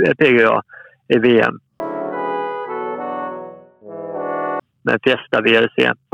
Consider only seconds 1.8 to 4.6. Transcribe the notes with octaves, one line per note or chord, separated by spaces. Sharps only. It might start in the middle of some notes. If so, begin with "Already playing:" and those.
Already playing: D2 C#3 F#3 E4
G#4 B4
E2 B2 F#3 F#4 A4
D4 F#4
G#2 E3
D4 F#4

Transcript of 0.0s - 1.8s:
PG och jag i VM